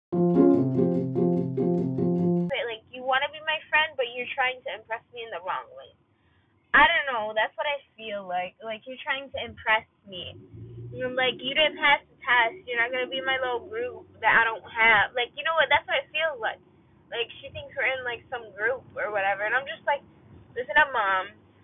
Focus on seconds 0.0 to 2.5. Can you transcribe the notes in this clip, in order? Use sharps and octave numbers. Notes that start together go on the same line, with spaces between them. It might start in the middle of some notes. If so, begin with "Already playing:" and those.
F3
G#3 C#4 F4 G#4
C3
F3 C4 G4
C3
F3 C4 G4
C3
F3 C4 G4
C3
F3 C4 G4
F3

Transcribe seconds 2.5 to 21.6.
that like you want to be my friend, but you're trying to impress me in the wrong way. I don't know. That's what I feel like. Like you're trying to impress me. You're like you didn't pass the test. You're not gonna be my little group that I don't have. Like you know what? That's what it feels like. Like she thinks we're in like some group or whatever, and I'm just like, listen up, mom.